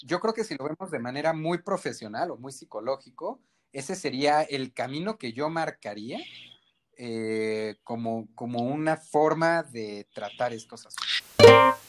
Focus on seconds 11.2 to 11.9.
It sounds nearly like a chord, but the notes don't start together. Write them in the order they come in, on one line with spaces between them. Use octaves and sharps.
D5 A#4 C4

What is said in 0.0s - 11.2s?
Yo creo que si lo vemos de manera muy profesional o muy psicológico, ese sería el camino que yo marcaría eh, como, como una forma de tratar estos asuntos.